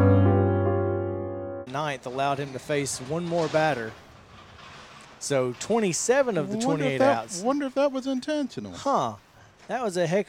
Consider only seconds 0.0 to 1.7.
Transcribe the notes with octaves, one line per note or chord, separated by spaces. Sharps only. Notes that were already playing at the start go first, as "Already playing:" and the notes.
Already playing: G2 B3 C#4
F4 G4
F4 G4